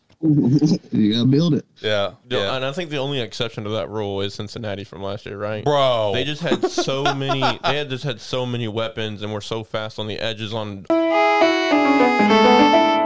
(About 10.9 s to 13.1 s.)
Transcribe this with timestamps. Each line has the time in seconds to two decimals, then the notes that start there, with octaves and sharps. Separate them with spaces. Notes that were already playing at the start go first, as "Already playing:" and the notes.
Already playing: E4
11.12 G#4
11.41 E4 F#4
11.71 D4 G#4
11.85 C#4
12.00 B3
12.19 G#3
12.29 A3 A4
12.44 B3
12.59 D4
12.73 E4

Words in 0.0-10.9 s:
you gotta build it. Yeah, yeah. And I think the only exception to that rule is Cincinnati from last year, right? bro. They just had so many. They had just had so many weapons, and were so fast on the edges on